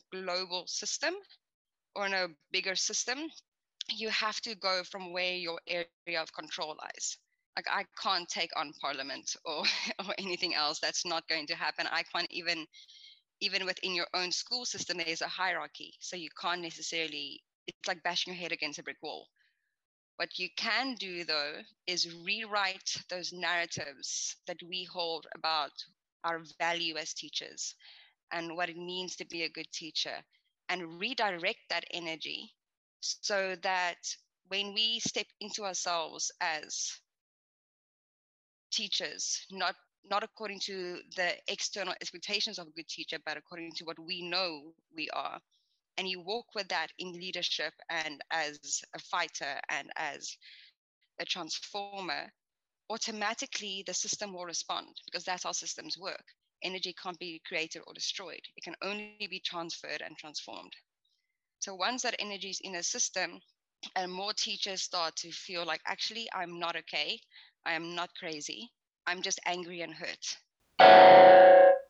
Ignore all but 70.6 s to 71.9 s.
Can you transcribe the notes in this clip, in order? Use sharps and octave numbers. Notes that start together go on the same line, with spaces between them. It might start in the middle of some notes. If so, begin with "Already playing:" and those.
C5 C#5 E5 F#5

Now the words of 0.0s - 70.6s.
global system or in a bigger system, you have to go from where your area of control lies. Like I can't take on parliament or, or anything else. That's not going to happen. I can't even even within your own school system, there's a hierarchy. So you can't necessarily, it's like bashing your head against a brick wall. What you can do, though, is rewrite those narratives that we hold about our value as teachers and what it means to be a good teacher and redirect that energy so that when we step into ourselves as teachers, not not according to the external expectations of a good teacher, but according to what we know we are. And you walk with that in leadership and as a fighter and as a transformer, automatically the system will respond because that's how systems work. Energy can't be created or destroyed, it can only be transferred and transformed. So once that energy is in a system, and more teachers start to feel like, actually, I'm not okay, I am not crazy, I'm just angry and hurt.